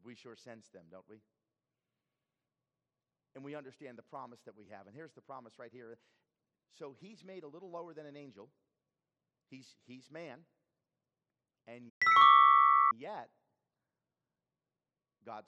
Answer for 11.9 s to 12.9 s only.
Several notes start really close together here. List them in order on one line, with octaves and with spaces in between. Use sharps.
B6 E6 C#7 C#6 D6